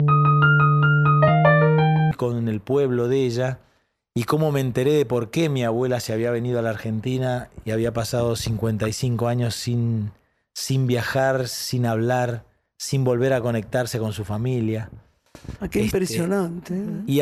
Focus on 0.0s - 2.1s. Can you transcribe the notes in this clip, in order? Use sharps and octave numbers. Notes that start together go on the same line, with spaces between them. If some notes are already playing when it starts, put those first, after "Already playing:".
Already playing: D3
D#6
D#6
F6
D#6
F6
D#6
D#5
D#3 F5
D5
A#4
G5
G5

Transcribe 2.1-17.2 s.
con el pueblo de ella y cómo me enteré de por qué mi abuela se había venido a la Argentina y había pasado 55 años sin, sin viajar, sin hablar, sin volver a conectarse con su familia. Ah, qué Este, impresionante. ¿eh? Y